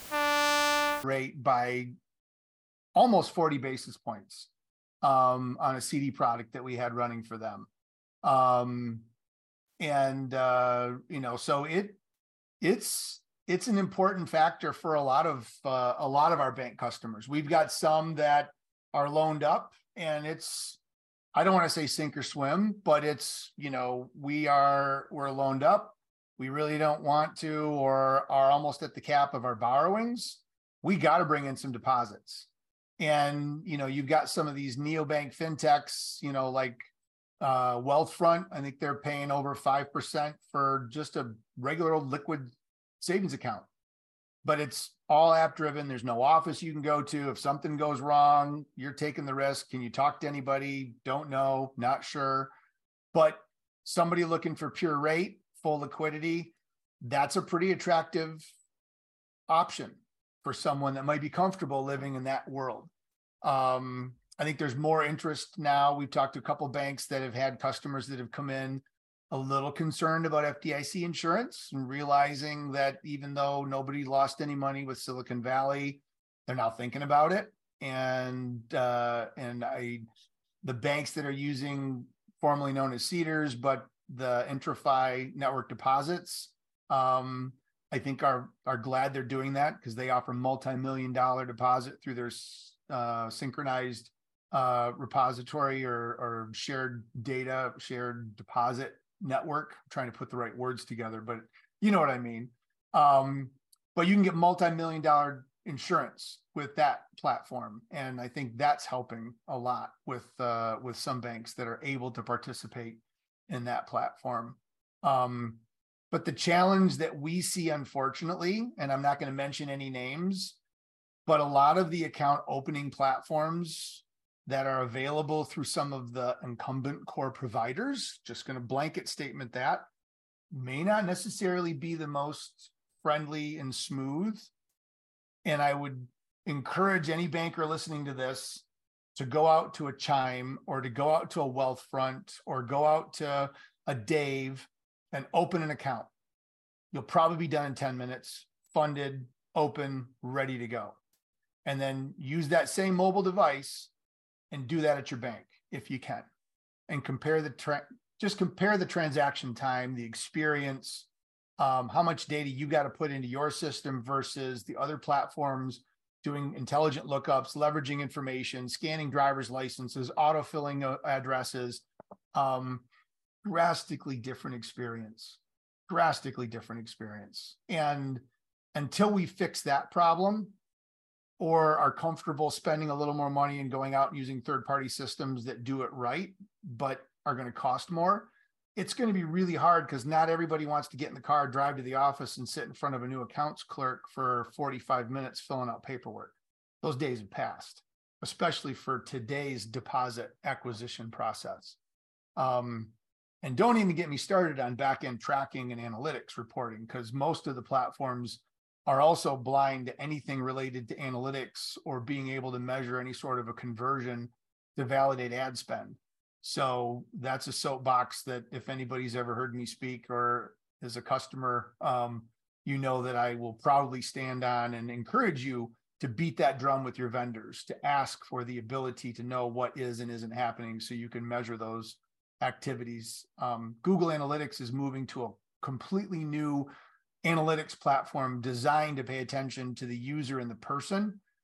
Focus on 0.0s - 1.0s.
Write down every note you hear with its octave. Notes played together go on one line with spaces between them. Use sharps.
D4